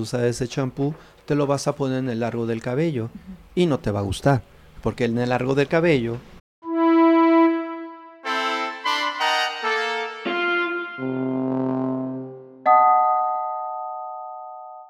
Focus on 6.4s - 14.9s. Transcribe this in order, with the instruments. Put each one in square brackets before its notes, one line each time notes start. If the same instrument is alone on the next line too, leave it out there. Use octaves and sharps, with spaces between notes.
[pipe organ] E4
[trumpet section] C4 E4 A4
D4 B5 C6
A#4 D#5 F#5 G5 A5 A#5
A#3 A4
[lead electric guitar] F4
[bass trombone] C3
[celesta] D#5 F#5 A5 D#6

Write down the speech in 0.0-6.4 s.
usar ese champú, te lo vas a poner en el largo del cabello y no te va a gustar, porque en el largo del cabello